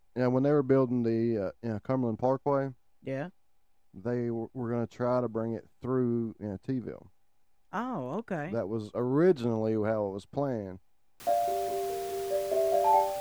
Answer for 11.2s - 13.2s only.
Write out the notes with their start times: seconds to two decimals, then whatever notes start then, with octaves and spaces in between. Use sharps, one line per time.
11.27 D5 F5
11.48 G4
11.69 G4
11.90 A#4
12.09 G4
12.31 D5
12.51 G4 E5
12.72 D5 F5
12.84 A5
12.93 D5 G5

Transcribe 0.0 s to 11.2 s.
You know, when they were building the uh, you know, Cumberland Parkway, Yeah. they were, were going to try to bring it through you know, T-ville. Oh, okay. That was originally how it was planned.